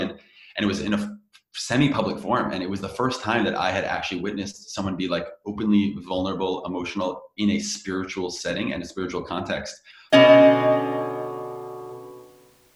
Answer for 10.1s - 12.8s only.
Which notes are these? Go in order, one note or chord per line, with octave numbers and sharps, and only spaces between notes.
B2 D3 C#4 D#5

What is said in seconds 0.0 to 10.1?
And and it was in a semi-public forum and it was the first time that i had actually witnessed someone be like openly vulnerable emotional in a spiritual setting and a spiritual context